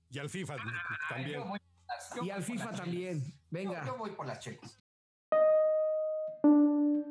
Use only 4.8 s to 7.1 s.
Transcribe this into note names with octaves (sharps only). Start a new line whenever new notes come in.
D#5
D4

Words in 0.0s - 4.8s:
Y al FIFA Ay, también. voy Y al FIFA también. chelas. Venga, Yo, yo voy por las chelas.